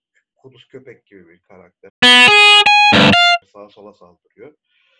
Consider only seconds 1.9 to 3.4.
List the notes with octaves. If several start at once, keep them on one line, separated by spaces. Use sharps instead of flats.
B3
G#4
G#5
D2 G2
F5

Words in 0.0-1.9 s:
kuduz köpek gibi bir karakter.